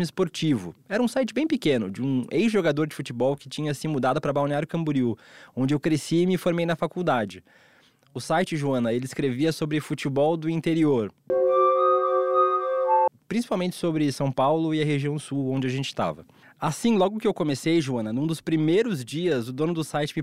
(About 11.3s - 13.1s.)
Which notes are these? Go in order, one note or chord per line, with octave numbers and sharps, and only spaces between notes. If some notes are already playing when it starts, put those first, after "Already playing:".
Already playing: F#4 C5
D6
D#6
D6
D#6
D6
A5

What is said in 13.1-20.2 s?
principalmente sobre São Paulo e a região sul onde a gente estava. Assim, logo que eu comecei, Joana, num dos primeiros dias, o dono do site me